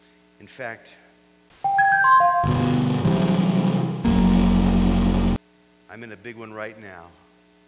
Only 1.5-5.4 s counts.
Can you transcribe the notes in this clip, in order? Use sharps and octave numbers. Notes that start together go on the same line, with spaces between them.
G5
G#6
G6
C6
F5
G1 B2
C3 E3 F#3 G3
F1 E2 F#3 A#3